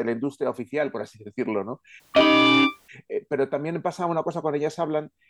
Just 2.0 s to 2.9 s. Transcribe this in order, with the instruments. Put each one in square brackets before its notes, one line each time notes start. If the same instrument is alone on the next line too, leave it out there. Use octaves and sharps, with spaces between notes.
[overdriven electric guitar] C#4 B5 [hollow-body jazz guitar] D#4 G4 D#5 [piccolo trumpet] D6